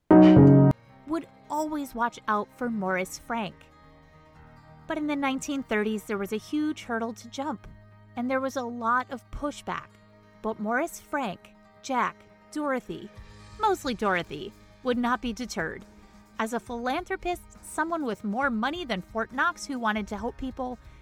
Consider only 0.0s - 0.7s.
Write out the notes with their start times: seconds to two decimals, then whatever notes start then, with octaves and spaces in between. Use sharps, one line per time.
0.11 F#3 D#4
0.36 C#3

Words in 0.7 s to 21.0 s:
would always watch out for Morris Frank. But in the 1930s, there was a huge hurdle to jump, and there was a lot of pushback. But Morris Frank, Jack, Dorothy, mostly Dorothy, would not be deterred. As a philanthropist, someone with more money than Fort Knox who wanted to help people,